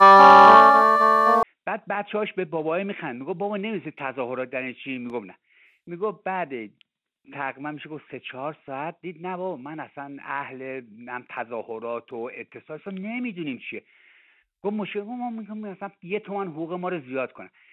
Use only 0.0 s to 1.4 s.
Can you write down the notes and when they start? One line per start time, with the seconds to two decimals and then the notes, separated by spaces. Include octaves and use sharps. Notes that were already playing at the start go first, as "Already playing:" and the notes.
Already playing: G3 D5
0.18 C#4
0.46 A3
0.73 A3
0.99 A3
1.26 A#3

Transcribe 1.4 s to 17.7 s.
بعد بچه‌هاش به بابای میخند. میگو بابا نمی‌دونی تظاهرات در چی؟ میگم نه. میگو بعد تقریبا میشه گفت سه چهار ساعت دید نه بابا من اصلا اهل نم تظاهرات و اتصال نمی‌دونیم چیه. گفت مشکل ما میگم مثلا یه تومن حقوق ما رو زیاد کنن.